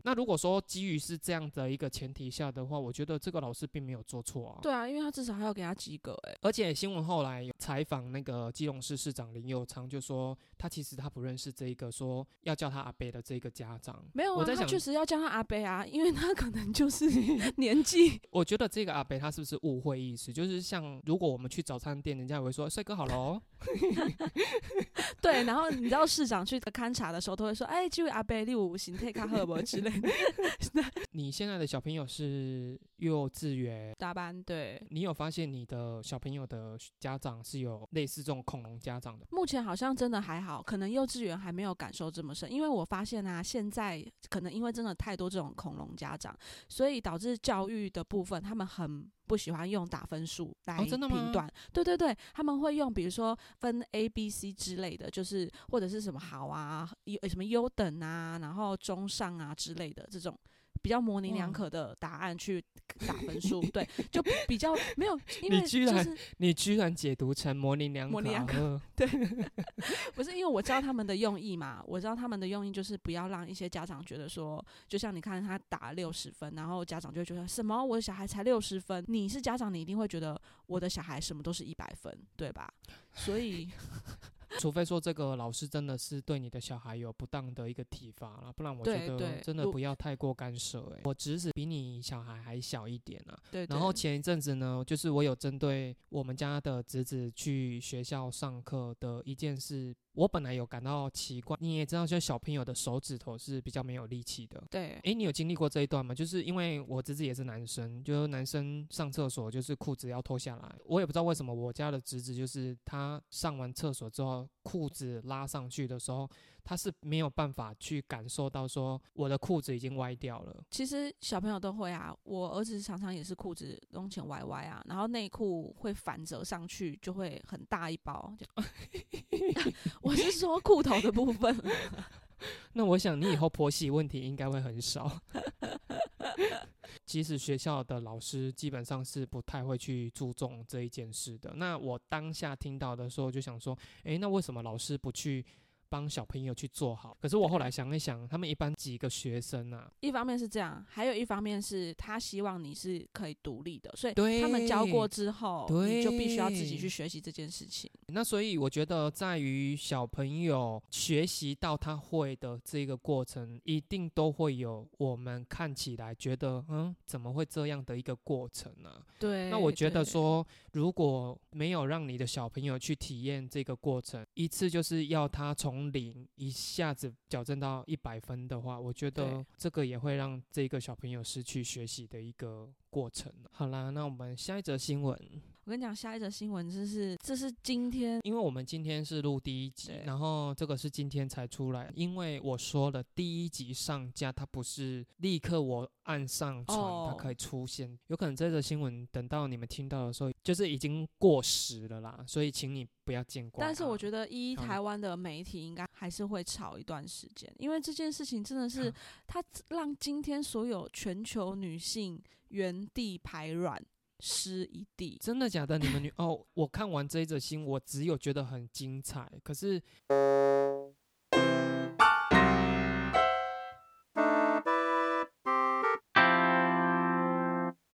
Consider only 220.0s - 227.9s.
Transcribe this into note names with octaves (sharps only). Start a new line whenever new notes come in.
C#3
C3 E3 C5
G#5 A5 C#6 D6 F6 F#6
C2 C3 F#3 C6 A#6
C5 E5 F#5 E6
A3 D4 D#4
E4 B4 D5
C4 G4 C6
G4 A4 A#4
F3 C4 E4 G4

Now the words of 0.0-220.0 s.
那如果说基于是这样的一个前提下的话，我觉得这个老师并没有做错啊。对啊，因为他至少还要给他及格哎。而且新闻后来有采访那个基隆市市长林佑昌，就说他其实他不认识这一个说要叫他阿贝的这个家长。没有啊，他确实要叫他阿贝啊，因为他可能就是年纪。我觉得这个阿贝他是不是误会意思？就是像如果我们去早餐店，人家也会说帅哥好了哦。对，然后。你知道市长去勘察的时候，都会说：“哎，这位阿伯，你有形态卡赫伯之类的。”你现在的小朋友是幼稚园大班，对？你有发现你的小朋友的家长是有类似这种恐龙家长的？目前好像真的还好，可能幼稚园还没有感受这么深。因为我发现啊，现在可能因为真的太多这种恐龙家长，所以导致教育的部分他们很。不喜欢用打分数来评断，对对对，他们会用比如说分 A、B、C 之类的，就是或者是什么好啊，优什么优等啊，然后中上啊之类的这种。比较模棱两可的答案去打分数， 对，就比较没有。你居然你居然解读成模棱两可， 对，不是因为我知道他们的用意嘛？我知道他们的用意就是不要让一些家长觉得说，就像你看他打六十分，然后家长就会觉得什么？我的小孩才六十分，你是家长，你一定会觉得我的小孩什么都是一百分，对吧？所以。除非说这个老师真的是对你的小孩有不当的一个体罚了，不然我觉得真的不要太过干涉。哎，我侄子比你小孩还小一点啊。对。然后前一阵子呢，就是我有针对我们家的侄子去学校上课的一件事。我本来有感到奇怪，你也知道，就小朋友的手指头是比较没有力气的。对，哎，你有经历过这一段吗？就是因为我侄子也是男生，就是男生上厕所就是裤子要脱下来，我也不知道为什么我家的侄子就是他上完厕所之后裤子拉上去的时候。他是没有办法去感受到说我的裤子已经歪掉了。其实小朋友都会啊，我儿子常常也是裤子弄前歪歪啊，然后内裤会反折上去，就会很大一包。我 我是说裤头的部分。那我想你以后婆媳问题应该会很少。其实学校的老师基本上是不太会去注重这一件事的。那我当下听到的时候就想说，诶，那为什么老师不去？帮小朋友去做好，可是我后来想一想，他们一般几个学生啊？一方面是这样，还有一方面是他希望你是可以独立的，所以他们教过之后，你就必须要自己去学习这件事情。那所以我觉得，在于小朋友学习到他会的这个过程，一定都会有我们看起来觉得嗯，怎么会这样的一个过程呢？对。那我觉得说，如果没有让你的小朋友去体验这个过程，一次就是要他从零一下子矫正到一百分的话，我觉得这个也会让这个小朋友失去学习的一个。过程好啦，那我们下一则新闻。我跟你讲，下一则新闻就是这是今天，因为我们今天是录第一集，然后这个是今天才出来。因为我说了，第一集上架，它不是立刻我按上传，它可以出现。有可能这则新闻等到你们听到的时候，就是已经过时了啦。所以请你不要见怪。但是我觉得，一台湾的媒体应该还是会吵一段时间，因为这件事情真的是它让今天所有全球女性。原地排卵，湿一地。真的假的？你们女 哦，我看完这一则新闻，我只有觉得很精彩，可是